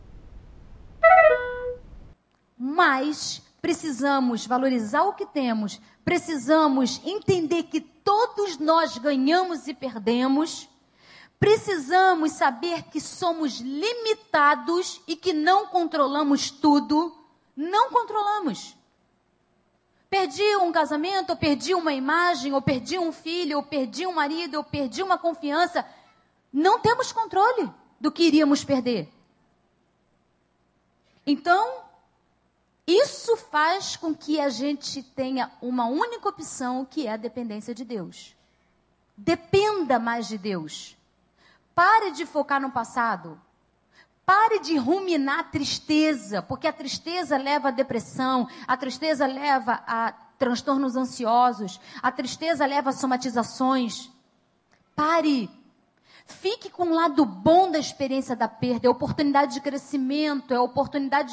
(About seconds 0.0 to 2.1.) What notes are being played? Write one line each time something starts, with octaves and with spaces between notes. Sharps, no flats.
E5
F#5
E5
D#5
B4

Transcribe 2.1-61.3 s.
Mas precisamos valorizar o que temos, precisamos entender que todos nós ganhamos e perdemos. Precisamos saber que somos limitados e que não controlamos tudo. Não controlamos. Perdi um casamento, ou perdi uma imagem, ou perdi um filho, ou perdi um marido, ou perdi uma confiança. Não temos controle do que iríamos perder. Então, isso faz com que a gente tenha uma única opção, que é a dependência de Deus. Dependa mais de Deus. Pare de focar no passado. Pare de ruminar a tristeza, porque a tristeza leva à depressão, a tristeza leva a transtornos ansiosos, a tristeza leva a somatizações. Pare. Fique com o lado bom da experiência da perda, é oportunidade de crescimento, é oportunidade